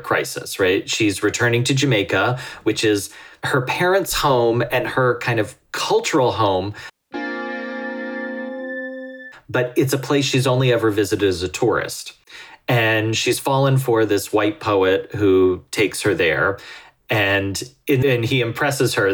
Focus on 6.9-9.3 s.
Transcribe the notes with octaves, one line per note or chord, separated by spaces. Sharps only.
A#3 C4 D4 F4 G#5 A6